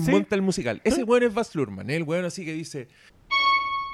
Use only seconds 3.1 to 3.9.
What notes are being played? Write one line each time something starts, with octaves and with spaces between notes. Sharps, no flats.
C#6